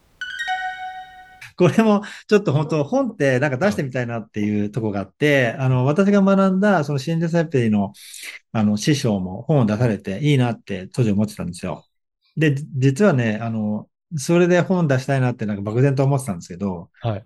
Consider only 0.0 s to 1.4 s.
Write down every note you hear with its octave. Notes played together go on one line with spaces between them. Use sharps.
F#6
G6
A#6
F#5